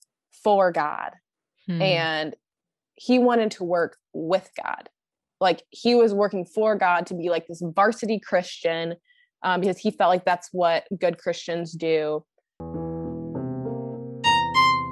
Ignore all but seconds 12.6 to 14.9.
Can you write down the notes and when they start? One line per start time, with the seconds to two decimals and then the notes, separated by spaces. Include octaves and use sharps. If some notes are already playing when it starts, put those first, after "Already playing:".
Already playing: E2
12.74 E3
13.04 E1
13.35 C3
13.65 A#3
13.94 C3
14.24 E2 A#5
14.54 C3 C6